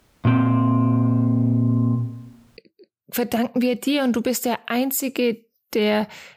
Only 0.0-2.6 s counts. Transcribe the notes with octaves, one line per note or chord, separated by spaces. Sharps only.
A#2 C4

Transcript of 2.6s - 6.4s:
verdanken wir dir und du bist der Einzige, der